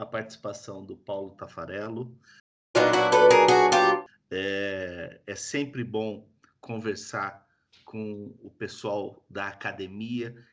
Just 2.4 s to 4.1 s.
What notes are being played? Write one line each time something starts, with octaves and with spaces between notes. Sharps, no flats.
A#2 F#3 B3 D4 D#4 F4
E4 F#4
A4 B4
G#4 A#4
F#4 G#4
F4 G4